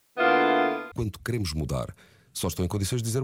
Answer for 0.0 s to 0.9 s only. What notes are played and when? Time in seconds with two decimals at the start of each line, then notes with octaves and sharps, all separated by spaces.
0.17 D3 A#3 B3 E4 F4